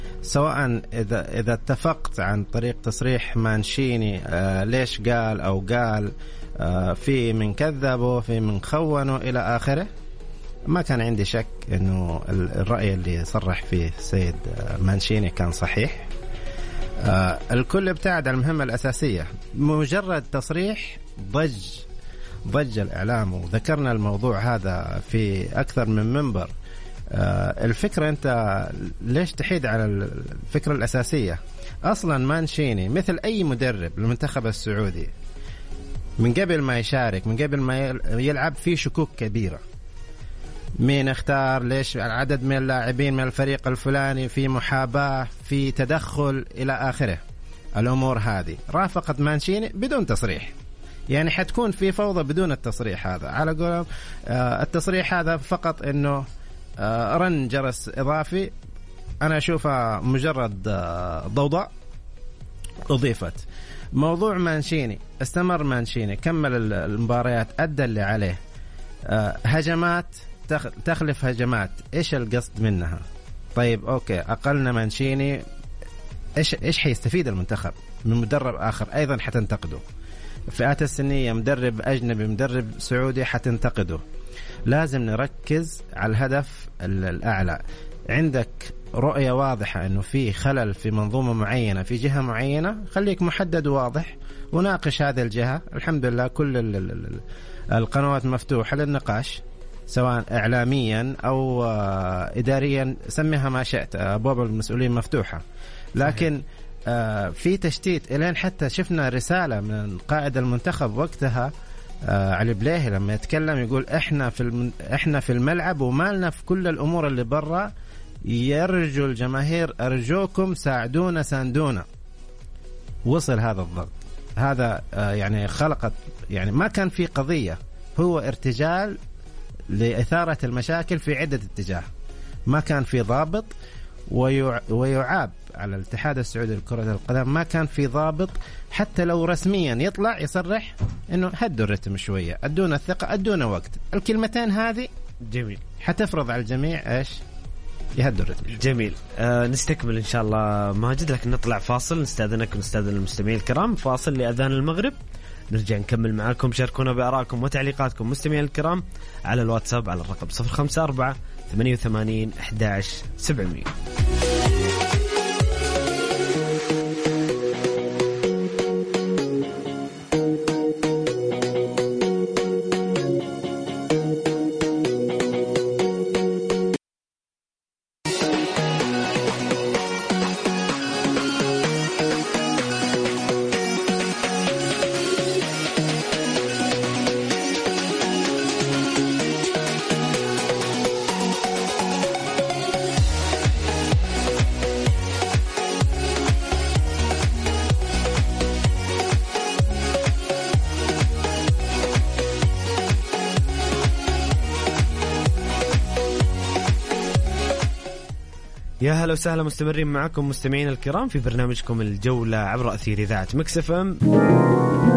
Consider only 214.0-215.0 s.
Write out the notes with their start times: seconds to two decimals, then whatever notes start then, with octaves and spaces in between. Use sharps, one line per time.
214.01 B2 E3 G#3 C#4 D#4
214.13 A3 C4 D4 G#4 A#4 D5
214.29 C3 E3 F4 F#4 A#4
214.51 F#4
214.70 D4 B4
214.83 E3 A#3 B3 C5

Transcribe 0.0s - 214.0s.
سواء إذا إذا اتفقت عن طريق تصريح مانشيني آه ليش قال أو قال آه في من كذبوا في من خونوا إلى آخره ما كان عندي شك إنه الرأي اللي صرح فيه السيد آه، مانشيني كان صحيح. آه الكل ابتعد عن المهمة الأساسية. مجرد تصريح ضج ضج الإعلام. وذكرنا الموضوع هذا في أكثر من منبر. الفكرة أنت ليش تحيد على الفكرة الأساسية؟ أصلا مانشيني مثل أي مدرب للمنتخب السعودي من قبل ما يشارك من قبل ما يلعب في شكوك كبيرة. مين اختار؟ ليش العدد من اللاعبين من الفريق الفلاني؟ في محاباة في تدخل إلى آخره. الأمور هذه. رافقت مانشيني بدون تصريح. يعني حتكون في فوضى بدون التصريح هذا. على قولهم آه التصريح هذا فقط إنه آه رن جرس إضافي. أنا اشوفها مجرد آه ضوضاء أضيفت. موضوع مانشيني. استمر مانشيني. كمل المباريات. أدى اللي عليه. آه هجمات. تخلف هجمات. إيش القصد منها؟ طيب أوكي. أقلنا مانشيني. إيش إيش حيستفيد المنتخب؟ من مدرب آخر أيضا حتنتقده. الفئات السنية مدرب أجنبي مدرب سعودي حتنتقده. لازم نركز على الهدف الأعلى. عندك رؤية واضحة إنه في خلل في منظومة معينة في جهة معينة خليك محدد وواضح وناقش هذه الجهة. الحمد لله كل القنوات مفتوحة للنقاش سواء اعلاميا أو آه، اداريا سميها ما شئت أبواب المسؤولين مفتوحة. لكن آه، في تشتيت إلين حتى شفنا رسالة من قائد المنتخب وقتها آه علي بليهي لما يتكلم يقول إحنا في الم... إحنا في الملعب وما لنا في كل الأمور اللي برا يرجو الجماهير أرجوكم ساعدونا ساندونا. وصل هذا الضغط. هذا آه يعني خلقت يعني ما كان في قضية هو ارتجال لإثارة المشاكل في عدة اتجاه. ما كان في ضابط ويعاب على الاتحاد السعودي لكرة القدم. ما كان في ضابط حتى لو رسميا يطلع يصرح إنه هدوا الرتم شوية. أدونا الثقة أدونا وقت. الكلمتين هذه جميل. حتفرض على الجميع إيش؟ يهدوا الرتم. جميل. آه نستكمل إن شاء الله ماجد لكن نطلع فاصل. نستأذنك ونستاذن المستمعين الكرام. فاصل لأذان المغرب. نرجع نكمل معاكم شاركونا بآرائكم وتعليقاتكم مستمعين الكرام على الواتساب على الرقم 054 88 11 700 يا هلا وسهلا مستمرين معكم مستمعين الكرام في برنامجكم الجولة عبر أثير إذاعة Mix FM.